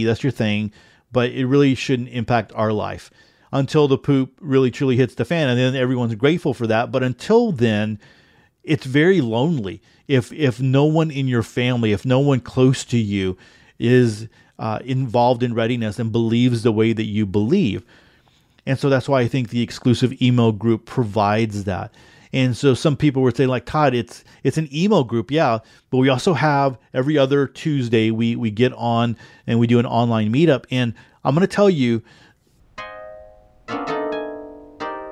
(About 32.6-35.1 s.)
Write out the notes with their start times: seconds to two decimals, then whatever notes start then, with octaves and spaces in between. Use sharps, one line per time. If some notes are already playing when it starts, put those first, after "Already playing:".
32.78 C5 D#5 F#5 G#5 C6
33.68 A#3 B3 C#4 D4 F4 E5
33.87 D4 D#4 F4 A4 D#5 E5
34.12 G#5
34.80 D#4 G4 A#4 C5 D5